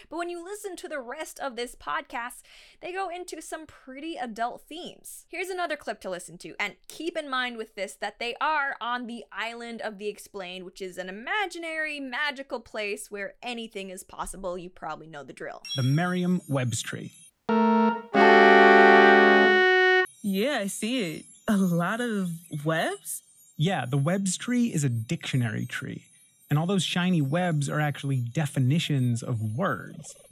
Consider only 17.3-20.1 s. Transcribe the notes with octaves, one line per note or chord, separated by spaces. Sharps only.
A3 A#4
G#3 C#4 F#4 G4 A4 F5